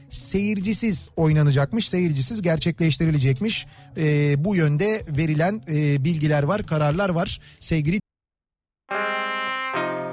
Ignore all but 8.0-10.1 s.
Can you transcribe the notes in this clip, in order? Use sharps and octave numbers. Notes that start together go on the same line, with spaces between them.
G3 G#3 C4
C3 F3 D#4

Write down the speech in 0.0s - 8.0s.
seyircisiz oynanacakmış. Seyircisiz gerçekleştirilecekmiş. Ee, bu yönde verilen e, bilgiler var, kararlar var sevgili